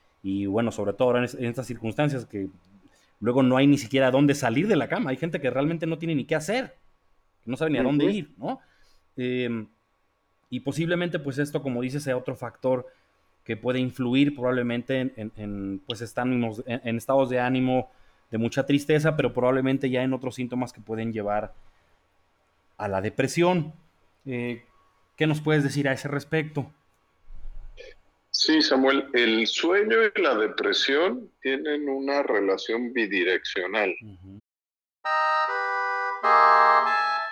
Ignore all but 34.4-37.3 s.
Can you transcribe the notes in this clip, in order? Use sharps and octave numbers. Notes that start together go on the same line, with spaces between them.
D#5 G5 A#5 E6
G4 B4 B5
A#3 G4 G#4 D#5 E5 C6
E5 G#5 A5